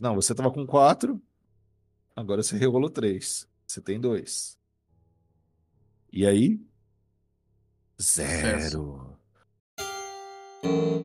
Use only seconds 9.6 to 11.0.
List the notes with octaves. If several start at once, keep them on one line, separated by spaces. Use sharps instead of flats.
G4 F5
A1 F#2